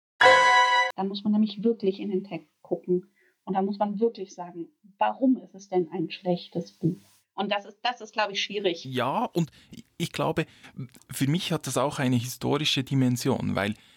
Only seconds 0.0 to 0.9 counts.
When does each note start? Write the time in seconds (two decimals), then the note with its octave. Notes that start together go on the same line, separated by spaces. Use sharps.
0.21 C5 F#5 B5 G#6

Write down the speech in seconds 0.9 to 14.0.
Dann muss man nämlich wirklich in den Text gucken und da muss man wirklich sagen, warum ist es denn ein schlechtes Buch? Und das ist, das ist, glaube ich, schwierig. Ja, und ich glaube, für mich hat das auch eine historische Dimension, weil